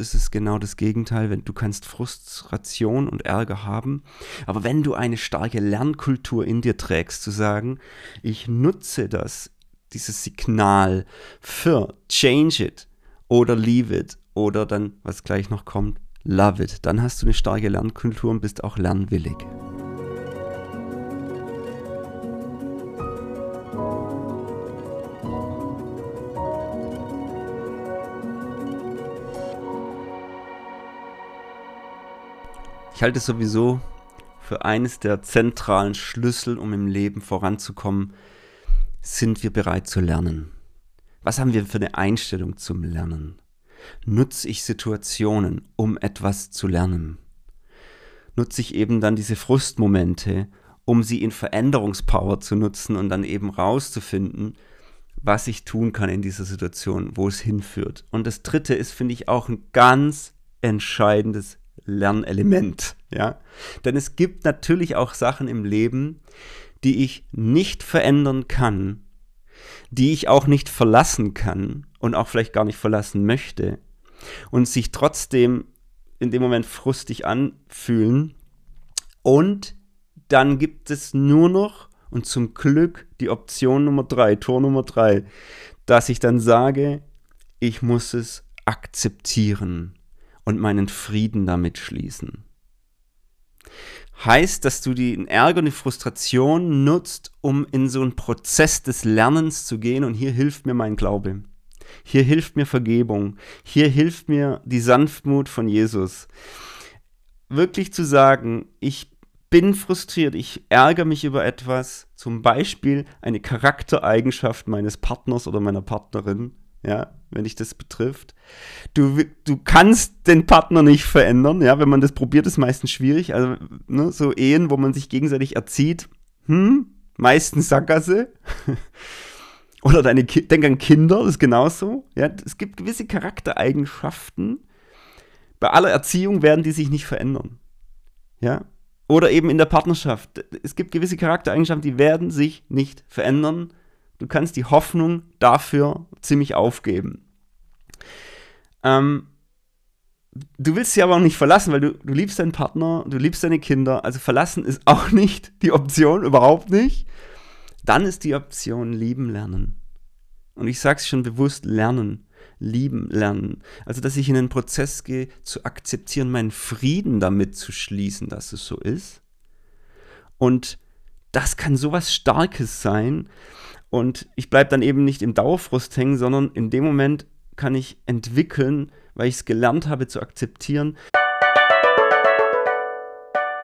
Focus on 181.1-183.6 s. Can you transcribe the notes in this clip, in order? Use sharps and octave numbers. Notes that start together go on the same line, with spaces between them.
D5 F#5
D5 F#5
D5 F#5
C#5 E5
B4 D5
A4 C#5
D5 F#5
C#5 E5
A4 C#5
B4
D5 F#5
D5 F#5